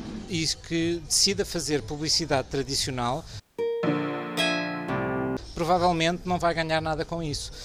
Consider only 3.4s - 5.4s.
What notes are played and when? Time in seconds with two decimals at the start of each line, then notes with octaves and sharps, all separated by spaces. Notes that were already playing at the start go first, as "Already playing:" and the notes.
3.58 A#4
3.83 A#1 D3
4.37 F3 E5 G#5
4.88 C2 A2 D5